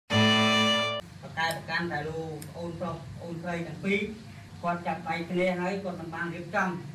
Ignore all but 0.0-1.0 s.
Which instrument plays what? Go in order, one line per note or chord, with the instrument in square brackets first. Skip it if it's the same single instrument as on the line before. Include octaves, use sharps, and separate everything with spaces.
[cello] A2 [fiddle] D5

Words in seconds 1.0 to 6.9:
បកកែប្រកាន់តែលោកអូនប្រុសអូនស្រីទាំងពីរគាត់ចាប់ដៃគ្នាហើយគាត់មិនបានរៀបចំ